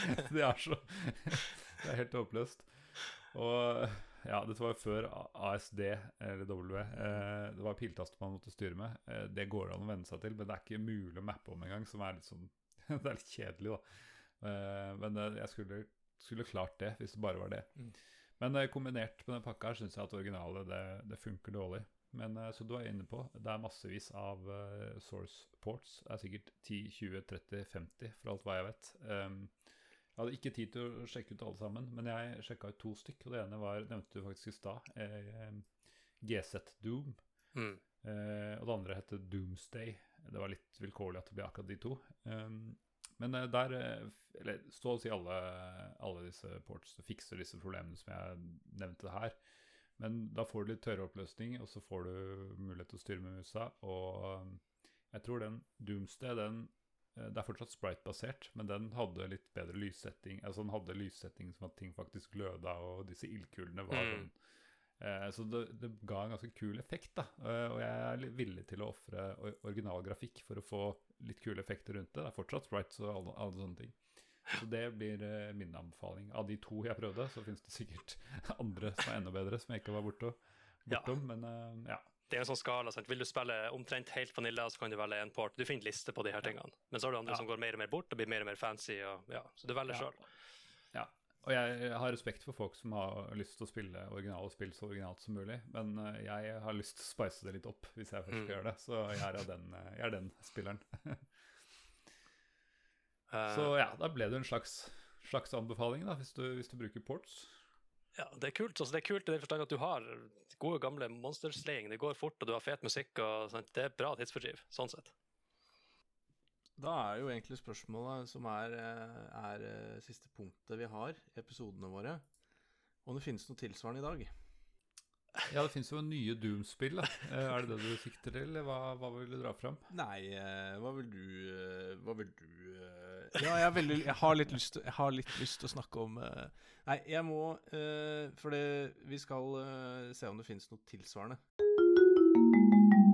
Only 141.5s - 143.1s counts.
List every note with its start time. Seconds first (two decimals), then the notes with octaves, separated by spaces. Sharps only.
141.59 G#4
141.78 F4
141.97 F#4
142.17 E4
142.35 A#3
142.54 G#3
142.73 G#3
142.92 G3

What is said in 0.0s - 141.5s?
Det er så Det er helt håpløst. Og ja, dette var jo før ASD, eller W. Det var piltaster man måtte styre med. Det går det an å venne seg til, men det er ikke mulig å mappe om engang, som er litt sånn Det er litt kjedelig, da. Eh, men eh, jeg skulle, skulle klart det, hvis det bare var det. Mm. Men eh, kombinert med den pakka her syns jeg at originalet det, det funker dårlig. Men så du er inne på, det er massevis av source ports. Det er sikkert 10, 20, 30, 50, for alt hva jeg vet. Um, jeg hadde ikke tid til å sjekke ut alle sammen, men jeg sjekka ut to stykk. Og det ene var, nevnte du faktisk i stad, GZ Doom. Mm. Eh, og det andre heter Doomsday. Det var litt vilkårlig at det ble akkurat de to. Um, men eh, der eh, Eller stå og si alle, alle disse ports fikser disse problemene som jeg nevnte her. Men da får du litt tørre oppløsning, og så får du mulighet til å styre med musa. Og jeg tror den Doomsday, den Det er fortsatt sprite-basert, men den hadde litt bedre lyssetting. Altså den hadde lyssetting som at ting faktisk gløda, og disse ildkulene var Mm. sånn Så det, det ga en ganske kul effekt, da. Eh, Og jeg er litt villig til å ofre original originalgrafikk for å få litt kule effekter rundt det. Det er fortsatt sprites og alle, alle sånne ting. Så det blir eh, min anbefaling. Av de to jeg prøvde, så finnes det sikkert andre som er enda bedre, som jeg ikke var borte, Ja. bortom. Men eh, ja. Det er en sånn skala. Sant? Vil du spille omtrent helt vanilla, så kan du velge en port. Du finner liste på de her tingene. Men så har du andre Ja. som går mer og mer bort og blir mer og mer fancy. Og, ja, så du velger Ja. sjøl. Og jeg har respekt for folk som har lyst til å spille originale spill så originalt som mulig, men eh, jeg har lyst til å spice det litt opp hvis jeg først skal Mm. gjøre det. Så jeg er, den, eh, jeg er den spilleren. Eh, Så ja, da ble det en slags, slags anbefaling, da, hvis du, hvis du bruker ports. ja, det er kult. Altså, det er kult i den forstand at du har gode, gamle monsterslaying. Det går fort, og du har fet musikk. og sånt. Det er bra tidsfordriv, sånn sett. Da er jo egentlig spørsmålet som er, eh, er eh, siste punktet vi har i episodene våre, om det finnes noe tilsvarende i dag. Ja, det fins jo nye Doom-spill. da. Eh, Er det det du sikter til, eller hva, hva vil du dra fram? Nei, eh, hva vil du eh, Hva vil du Ja, jeg, er veldig, jeg, har litt lyst, jeg har litt lyst til å snakke om Nei, jeg må For det, vi skal se om det finnes noe tilsvarende.